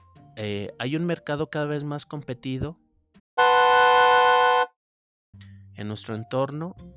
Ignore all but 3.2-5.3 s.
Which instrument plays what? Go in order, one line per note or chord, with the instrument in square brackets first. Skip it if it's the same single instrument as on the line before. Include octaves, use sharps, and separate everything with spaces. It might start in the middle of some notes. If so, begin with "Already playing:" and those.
[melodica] B4 F#5 A5 C6